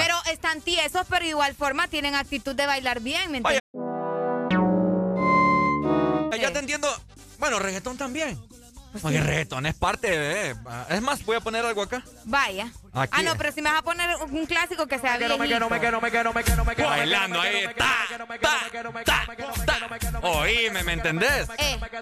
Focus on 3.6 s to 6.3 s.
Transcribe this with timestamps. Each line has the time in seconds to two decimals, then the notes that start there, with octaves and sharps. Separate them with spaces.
3.75 E3 G3 B3
4.51 A#1 G#2 F#3
5.19 D2 C6
5.84 E3 D#4 F#4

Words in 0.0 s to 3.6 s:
Pero están tiesos, pero de igual forma tienen actitud de bailar bien, ¿me entendés?